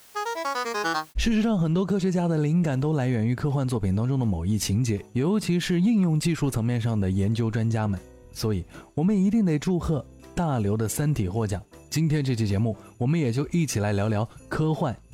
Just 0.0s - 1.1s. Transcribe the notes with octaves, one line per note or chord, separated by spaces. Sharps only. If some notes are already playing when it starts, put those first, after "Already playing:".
G#4
A#4
E4
C#4
B3
A#3
G#3
E3
D#3